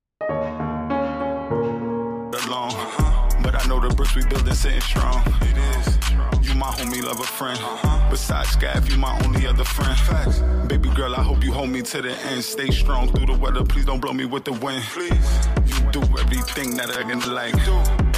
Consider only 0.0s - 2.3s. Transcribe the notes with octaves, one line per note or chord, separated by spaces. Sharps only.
D#5
D#2 C#5
D#2
C#4
C#4
A#2 A#4
A#3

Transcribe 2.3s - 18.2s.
her long. But I know the bricks we building sitting strong. It is. You my homie, love a friend. Besides Scav, you my only other friend. Facts. Baby girl, I hope you hold me to the end. Stay strong through the weather, please don't blow me with the wind. Please. You do everything that I can like.